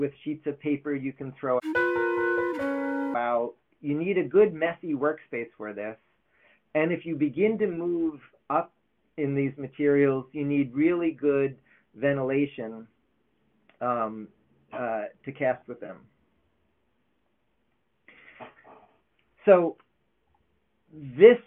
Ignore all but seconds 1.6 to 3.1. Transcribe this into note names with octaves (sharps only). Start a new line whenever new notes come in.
D#4
F4 B4
A#4
A#4
B4
D#4
C#4 C#5